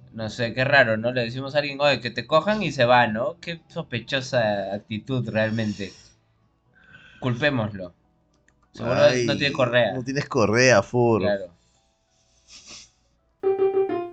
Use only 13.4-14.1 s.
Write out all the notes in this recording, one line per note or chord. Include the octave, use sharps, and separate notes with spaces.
G4
G4
G4
F4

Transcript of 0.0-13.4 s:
No sé, qué raro, ¿no? Le decimos a alguien, oye, que te cojan y se va, ¿no? Qué sospechosa actitud realmente. Culpémoslo. Seguro Ay, no tiene correa. No tienes correa, Fur. Claro.